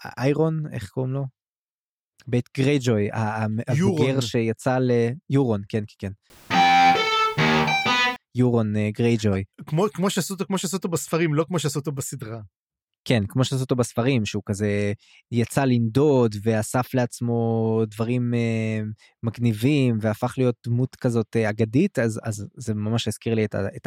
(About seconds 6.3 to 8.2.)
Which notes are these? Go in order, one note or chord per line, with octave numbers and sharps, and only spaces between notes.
F2 G5
A4
D#2
G5
B3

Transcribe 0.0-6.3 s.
איירון איך קוראים לו? בית גרייג'וי הבוגר שיצא ליורון כן כן כן